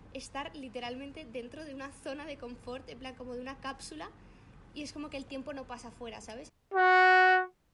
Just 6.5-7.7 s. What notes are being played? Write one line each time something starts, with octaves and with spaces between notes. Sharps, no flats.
F#4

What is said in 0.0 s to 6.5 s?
estar literalmente dentro de una zona de confort, en plan como de una cápsula, y es como que el tiempo no pasa afuera, ¿sabes?